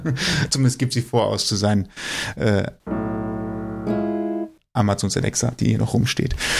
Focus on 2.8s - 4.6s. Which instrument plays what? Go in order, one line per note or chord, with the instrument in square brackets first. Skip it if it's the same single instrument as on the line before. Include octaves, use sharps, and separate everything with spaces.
[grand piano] B1 A2
[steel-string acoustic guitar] G#3 E4 F4